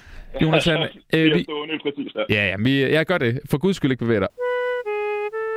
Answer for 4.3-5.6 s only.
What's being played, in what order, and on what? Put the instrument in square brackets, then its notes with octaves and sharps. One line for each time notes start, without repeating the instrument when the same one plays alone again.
[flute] B4
G#4
A4